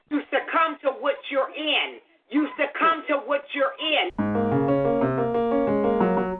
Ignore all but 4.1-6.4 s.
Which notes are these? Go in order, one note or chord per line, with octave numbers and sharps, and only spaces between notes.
G#2
A#3
C#3
C#4
A#3
C3
A#3
A#3
C#4
G#3
A#3
F#3
F#3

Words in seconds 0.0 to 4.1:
You succumb to what you're in. You succumb to what you're in.